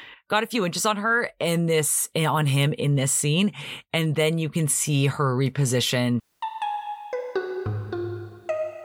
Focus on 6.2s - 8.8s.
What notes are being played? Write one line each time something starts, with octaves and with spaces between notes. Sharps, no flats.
A5
G#5
B4
F#4
G#2
F4
D#5